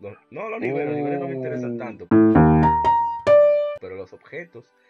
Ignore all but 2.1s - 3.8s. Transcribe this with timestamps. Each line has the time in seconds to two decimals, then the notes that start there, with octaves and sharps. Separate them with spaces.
2.11 A2
2.35 D#2
2.63 A#5
2.85 A#5
3.27 D5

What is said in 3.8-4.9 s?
Pero los objetos,